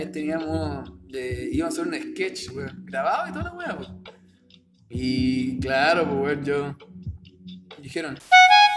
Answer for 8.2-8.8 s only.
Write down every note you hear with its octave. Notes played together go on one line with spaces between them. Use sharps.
F#5
G#5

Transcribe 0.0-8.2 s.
vez teníamos, eh, íbamos a hacer un sketch, weón, grabado y toda la weá, weón. Y claro, pues, weón, yo. Dijeron,